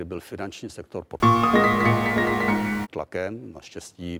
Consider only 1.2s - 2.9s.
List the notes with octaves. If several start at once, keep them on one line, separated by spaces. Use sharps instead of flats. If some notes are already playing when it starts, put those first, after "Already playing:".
A#2 C#6
D#6
G#3 A#6
B6
B6
A#2 C#7
B6
G#3 A#6
B6
B6
G#2 C#7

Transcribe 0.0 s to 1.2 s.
byl finanční sektor pod